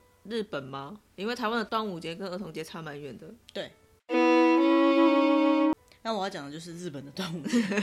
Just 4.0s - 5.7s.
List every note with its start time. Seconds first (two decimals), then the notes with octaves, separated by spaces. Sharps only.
4.10 B3 E4
4.59 C#4
4.96 E4
5.07 D#4